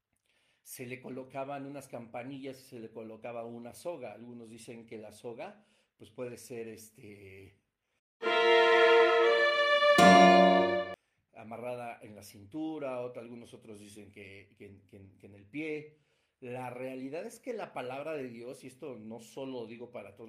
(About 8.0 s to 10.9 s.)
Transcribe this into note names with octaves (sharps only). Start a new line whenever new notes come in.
F4 A#4 E5
D5
F#2 F4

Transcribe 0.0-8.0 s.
se le colocaban unas campanillas y se le colocaba una soga. Algunos dicen que la soga pues puede ser este,